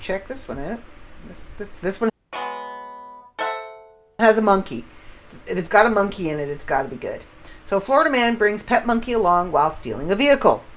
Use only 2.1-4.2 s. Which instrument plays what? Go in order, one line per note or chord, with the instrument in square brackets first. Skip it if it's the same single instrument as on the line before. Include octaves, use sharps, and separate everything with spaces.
[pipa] F#3 G#3 B3
A4 C5 E5 F#5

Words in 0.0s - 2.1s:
check this one out. This, this, this one